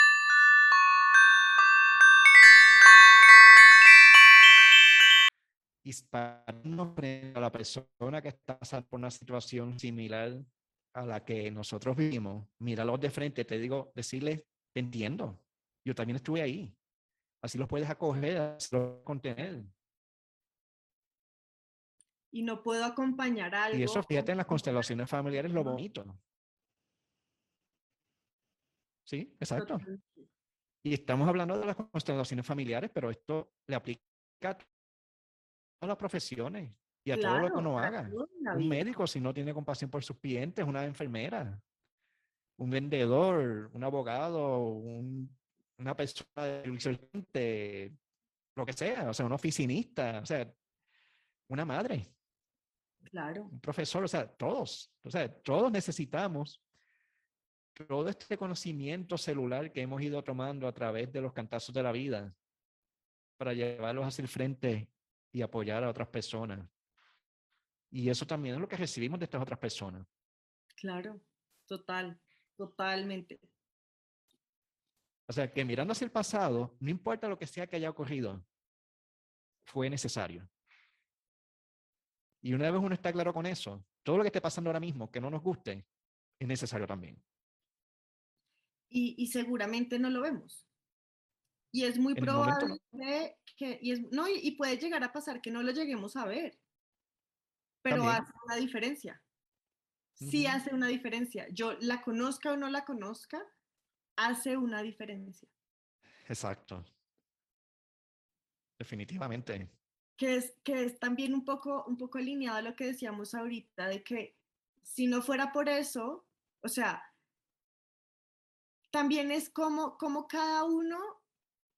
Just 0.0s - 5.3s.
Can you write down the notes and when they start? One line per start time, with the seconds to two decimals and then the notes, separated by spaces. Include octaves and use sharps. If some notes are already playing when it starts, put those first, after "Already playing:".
Already playing: D6 A6
0.30 F#6
0.72 C#6
1.14 G6
1.58 D6
2.01 G6
2.26 C#7
2.35 B6
2.43 G6 A6
2.82 G6
2.86 C#6 A6
3.23 C#7
3.29 C#6 B6
3.47 B6
3.57 A6 C#7
3.72 G6
3.82 E7
3.85 B6 D7
4.14 C#6 D7 F#7
4.43 E7 G7
4.58 G6
4.72 E7 G7
5.00 G6 F#7
5.11 G7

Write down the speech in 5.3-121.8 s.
y no a la persona que está pasando por una situación similar a la que nosotros vivimos. Míralo de frente, te digo, decirle entiendo. Yo también estuve ahí. Así los puedes acoger, así los contener. Y no puedo acompañar algo. Y eso, fíjate, en las constelaciones familiares lo bonito. Sí, exacto. Y estamos hablando de las constelaciones familiares, pero esto le aplica a todas las profesiones y a todo lo que uno haga. Un médico, si no tiene compasión por sus clientes, una enfermera, un vendedor, un abogado, una persona de lo que sea, o sea, un oficinista, o sea, una madre. Claro. Un profesor, o sea, todos, o sea, todos necesitamos todo este conocimiento celular que hemos ido tomando a través de los cantazos de la vida para llevarlos hacia el frente y apoyar a otras personas. Y eso también es lo que recibimos de estas otras personas. Claro, total, totalmente. O sea, que mirando hacia el pasado, no importa lo que sea que haya ocurrido, fue necesario. Y una vez uno está claro con eso, todo lo que esté pasando ahora mismo que no nos guste, es necesario también. Y, seguramente no lo vemos. Y es muy probable que, y, no, y, puede llegar a pasar que no lo lleguemos a ver, pero hace una diferencia. Sí hace una diferencia. Yo la conozca o no la conozca, hace una diferencia. Exacto. Definitivamente. Que es, que es también un poco, un poco alineado a lo que decíamos ahorita, de que si no fuera por eso, o sea, también es como, como cada uno